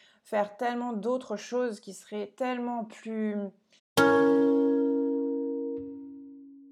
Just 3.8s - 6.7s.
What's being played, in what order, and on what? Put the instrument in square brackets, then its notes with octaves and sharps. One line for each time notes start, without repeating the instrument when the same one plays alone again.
[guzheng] C#4 [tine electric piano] E4 A#4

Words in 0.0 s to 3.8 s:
faire tellement d'autres choses qui seraient tellement plus